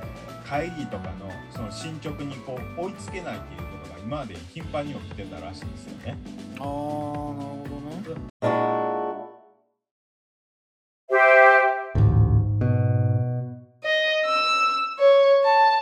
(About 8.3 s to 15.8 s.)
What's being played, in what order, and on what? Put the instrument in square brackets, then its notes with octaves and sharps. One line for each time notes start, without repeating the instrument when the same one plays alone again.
[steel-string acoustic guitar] A#2 G#3 D4 E4 F#4
[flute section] G4 C5 E5
[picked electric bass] A1 D2 [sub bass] G#2
[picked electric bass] B2
[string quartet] D#5
E6
C#5
A5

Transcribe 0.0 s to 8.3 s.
会議とかのその進捗にこう追いつけないっていうことが今まで頻繁に起きてたらしいんですよね。ああなるほどね。